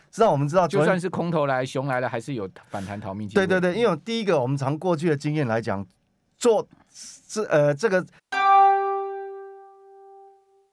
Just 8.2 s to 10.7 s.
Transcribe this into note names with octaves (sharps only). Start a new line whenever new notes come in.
G4 D6